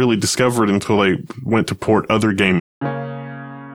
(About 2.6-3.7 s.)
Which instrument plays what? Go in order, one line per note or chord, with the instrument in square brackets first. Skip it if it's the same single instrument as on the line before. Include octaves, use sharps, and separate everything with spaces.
[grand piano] C#3 A#3 C#4